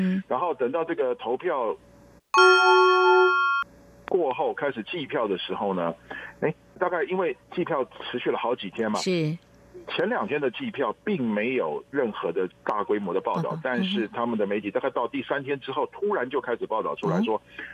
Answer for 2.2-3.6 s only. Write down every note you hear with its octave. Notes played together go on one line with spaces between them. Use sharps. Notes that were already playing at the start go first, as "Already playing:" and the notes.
F#4 A5 C#6 F6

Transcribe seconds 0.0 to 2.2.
然后等到这个投票